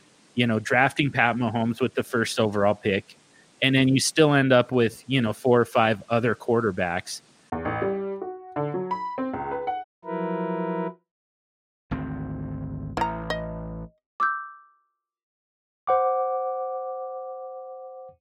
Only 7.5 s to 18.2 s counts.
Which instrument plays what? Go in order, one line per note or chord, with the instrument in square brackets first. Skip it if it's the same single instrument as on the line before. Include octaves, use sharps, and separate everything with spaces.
[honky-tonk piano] E2
A1
G3
F#4
D3
F#3
B5
C4
C#2
B4
F#5
[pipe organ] F3 F#3 E4 A#4 B4
[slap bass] G#1 D2 C4
[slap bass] A1 [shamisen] E4 A#5
[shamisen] D#5
[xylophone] D6 E6 G6
[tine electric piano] C5 F#5 D6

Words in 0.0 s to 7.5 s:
you know drafting Pat Mahomes with the first overall pick and then you still end up with you know four or five other quarterbacks